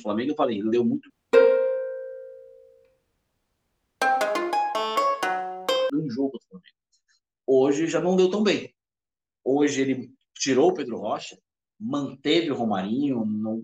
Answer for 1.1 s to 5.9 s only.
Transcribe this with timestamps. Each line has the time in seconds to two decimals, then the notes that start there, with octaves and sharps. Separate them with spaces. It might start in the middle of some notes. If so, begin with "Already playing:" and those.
1.33 A#4 C5
4.02 C4
4.21 G#3
4.35 F4
4.53 G#5
4.75 A3
4.97 C#5
5.23 F#3
5.69 C5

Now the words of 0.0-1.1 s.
Flamengo, eu falei, ele leu muito